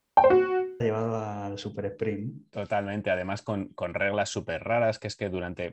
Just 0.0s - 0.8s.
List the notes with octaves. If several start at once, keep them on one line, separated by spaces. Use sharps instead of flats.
G5
C5
F#4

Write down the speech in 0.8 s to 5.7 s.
llevado al super sprint. Totalmente, además con, con reglas súper raras, que es que durante,